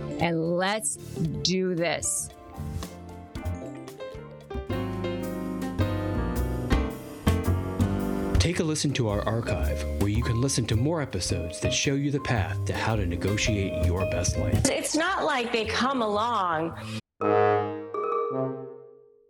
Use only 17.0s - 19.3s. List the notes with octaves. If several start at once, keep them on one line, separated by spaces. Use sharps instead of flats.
G#2 A#4
G#4
A#4
G#4
C3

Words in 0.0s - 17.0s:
and let's do this. Take a listen to our archive where you can listen to more episodes that show you the path to how to negotiate your best life. It's not like they come along